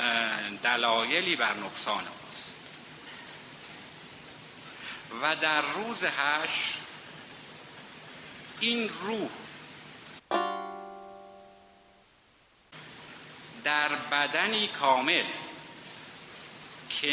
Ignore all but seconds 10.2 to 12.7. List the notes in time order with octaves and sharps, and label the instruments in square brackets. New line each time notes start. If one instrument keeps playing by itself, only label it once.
[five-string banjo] G3 D4 F4 F#4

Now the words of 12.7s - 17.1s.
در بدنی کامل که